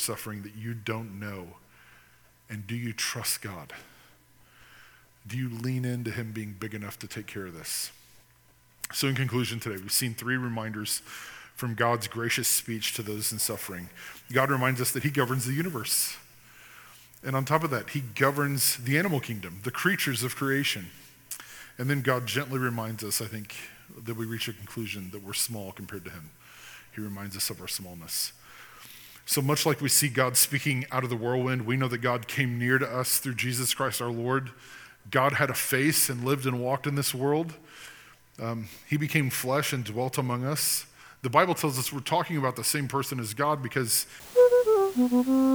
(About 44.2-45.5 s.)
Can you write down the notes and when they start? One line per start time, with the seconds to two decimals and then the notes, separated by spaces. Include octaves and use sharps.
44.36 B4
44.51 B4
44.66 A4
44.76 G4
44.96 B3
45.10 B3
45.25 C4